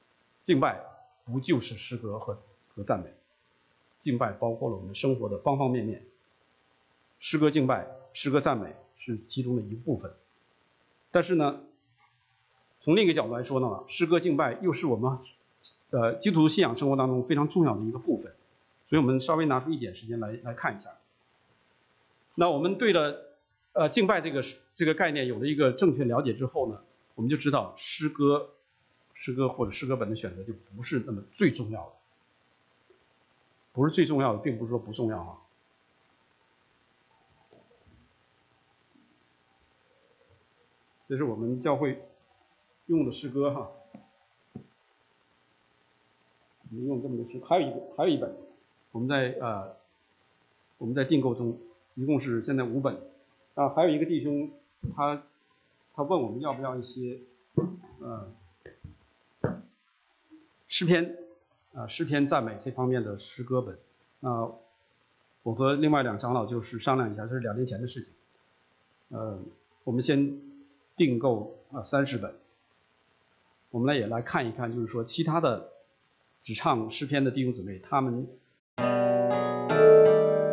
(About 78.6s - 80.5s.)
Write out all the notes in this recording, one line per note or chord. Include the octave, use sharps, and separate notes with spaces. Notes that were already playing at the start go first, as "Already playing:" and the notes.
B2 G3 B3
F#3 G#4
D#3 A3 A4 D5
G3 G4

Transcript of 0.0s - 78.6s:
敬拜不就是诗歌和和赞美，敬拜包括了我们生活的方方面面，诗歌敬拜诗歌赞美是其中的一部分，但是呢，从另一个角度来说呢，诗歌敬拜又是我们。呃，基督徒信仰生活当中非常重要的一个部分，所以我们稍微拿出一点时间来来看一下。那我们对了呃敬拜这个这个概念有了一个正确了解之后呢，我们就知道诗歌诗歌或者诗歌本的选择就不是那么最重要的，不是最重要的，并不是说不重要哈。这是我们教会用的诗歌哈。我们用这么多书，还有一个，还有一本，我们在呃，我们在订购中，一共是现在五本，啊，还有一个弟兄，他他问我们要不要一些，呃，诗篇，啊，诗篇赞美这方面的诗歌本，那我和另外两长老就是商量一下，这是两年前的事情，呃，我们先订购啊三十本，我们来也来看一看，就是说其他的。只唱诗篇的弟兄姊妹，他们